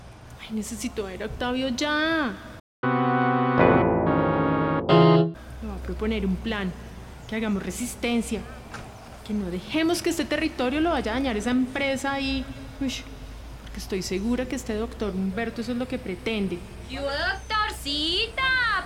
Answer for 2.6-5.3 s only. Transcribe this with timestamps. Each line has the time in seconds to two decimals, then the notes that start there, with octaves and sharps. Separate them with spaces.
2.83 C3 B3 F#4
3.58 A1 F2 B4
4.07 D#3 C#4
4.89 C#3 E3 D#4 F4 C6